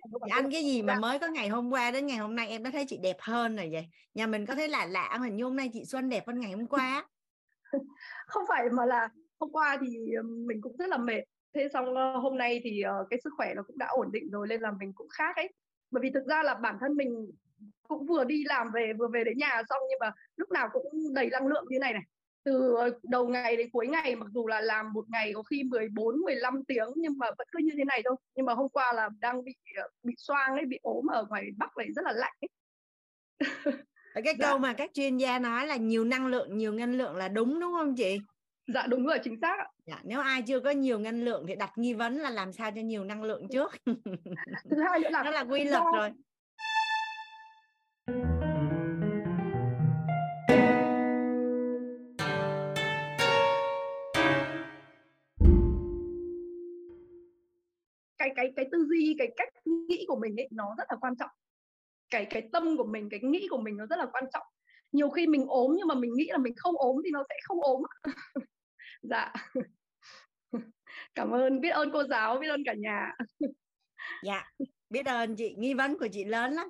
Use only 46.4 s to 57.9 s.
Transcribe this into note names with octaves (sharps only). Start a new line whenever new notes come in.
A5
B3
E2
D#4
D3
E3
G#3
F3
G4
B2
D#3
F5
B3 D#4
D3 G3
A4
A#4 C#5 A5 A#5
C#3 D#4 E4 G4
D4 F4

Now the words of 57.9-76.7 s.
cái cái cái tư duy cái cách nghĩ của mình ấy nó rất là quan trọng. Cái cái tâm của mình cái nghĩ của mình nó rất là quan trọng. Nhiều khi mình ốm nhưng mà mình nghĩ là mình không ốm thì nó sẽ không ốm. Dạ. Cảm ơn. Biết ơn cô giáo biết ơn cả nhà. Dạ biết ơn chị nghi vấn của chị lớn lắm.